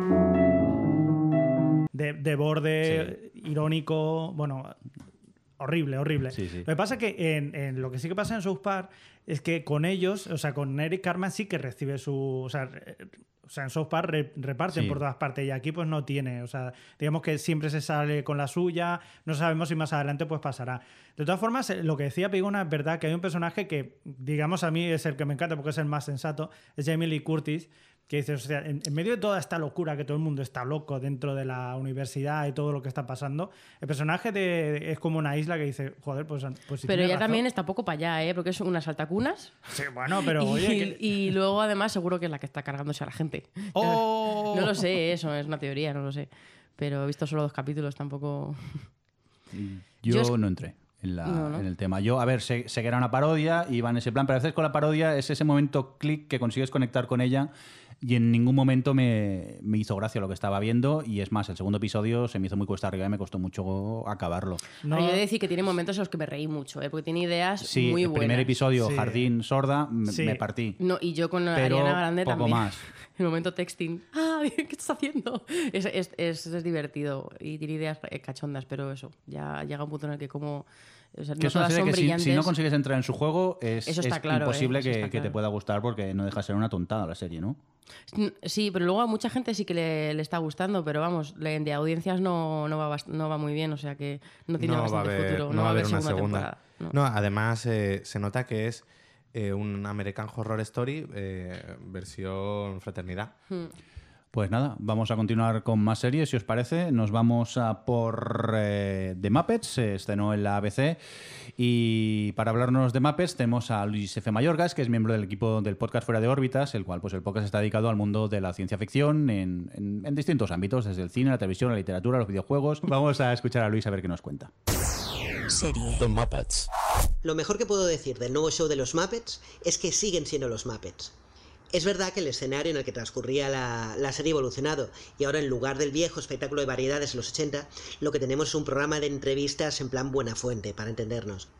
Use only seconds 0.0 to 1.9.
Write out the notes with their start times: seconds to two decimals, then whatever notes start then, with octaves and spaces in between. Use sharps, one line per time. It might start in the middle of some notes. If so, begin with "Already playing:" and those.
Already playing: F#3
0.10 F2 E5
0.34 C#3 E5
0.59 A1
0.83 D#3
1.08 D#3
1.32 C3 E5
1.56 D#3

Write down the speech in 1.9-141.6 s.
De, de borde, irónico, bueno, horrible, horrible. Sí, sí. Lo que pasa que en, en lo que sí que pasa en South Park es que con ellos, o sea, con Eric Carman sí que recibe su. O sea, re- o sea en South Park re- reparten Sí. por todas partes y aquí pues no tiene. O sea, digamos que siempre se sale con la suya, no sabemos si más adelante pues pasará. De todas formas, eh, lo que decía Pigona es verdad que hay un personaje que, digamos, a mí es el que me encanta porque es el más sensato, es Jamie Lee Curtis, que dices, o sea, en, en medio de toda esta locura que todo el mundo está loco dentro de la universidad y todo lo que está pasando, el personaje de, es como una isla que dice, joder, pues, pues si Pero ella razón. también está poco para allá, ¿eh? Porque es una saltacunas. Sí, bueno, pero y, oye, que- y luego además seguro que es la que está cargándose a la gente. ¡Oh! No lo sé, eso es una teoría, no lo sé. Pero he visto solo dos capítulos, tampoco... Yo, Yo es- no entré en, la- No, ¿no? en el tema. Yo, a ver, sé, sé que era una parodia y va en ese plan, pero a veces con la parodia es ese momento clic que consigues conectar con ella y en ningún momento me, me hizo gracia lo que estaba viendo y es más, el segundo episodio se me hizo muy cuesta arriba y me costó mucho acabarlo. No- yo he de decir que tiene momentos en los que me reí mucho, ¿eh? Porque tiene ideas Sí, muy el buenas. primer episodio, Sí. Jardín Sorda, me, Sí. me partí. No, y yo con Pero Ariana Grande poco también. más. El momento texting. Ah, ¿qué estás haciendo? Es, es, es- es divertido y tiene ideas eh, cachondas, pero eso, ya llega un punto en el que como... o sea, Que no es una serie que si, no consigues entrar en su juego es, Eso está es claro, imposible ¿eh? Eso que, está que te pueda gustar porque no deja de ser una tontada la serie, ¿no? Sí, pero luego a mucha gente sí que le, le está gustando, pero vamos, de audiencias no, no, va, no va muy bien, o sea que no tiene no bastante haber, futuro. no va a haber una segunda segunda. temporada, no. No, además eh, se nota que es eh, un American Horror Story eh, versión fraternidad. Hmm. Pues nada, vamos a continuar con más series, si os parece. Nos vamos a por eh, The Muppets, se estrenó en la ABC. Y para hablarnos de Muppets tenemos a Luis F. Mayorgas, que es miembro del equipo del podcast Fuera de órbitas, el cual pues el podcast está dedicado al mundo de la ciencia ficción en, en- en distintos ámbitos, desde el cine, la televisión, la literatura, los videojuegos. Vamos a escuchar a Luis a ver qué nos cuenta. Serie. The Muppets. Lo mejor que puedo decir del nuevo show de los Muppets es que siguen siendo los Muppets. Es verdad que el escenario en el que transcurría la, la serie ha evolucionado y ahora en lugar del viejo espectáculo de variedades en los 80, lo que tenemos es un programa de entrevistas en plan buena fuente, para entendernos.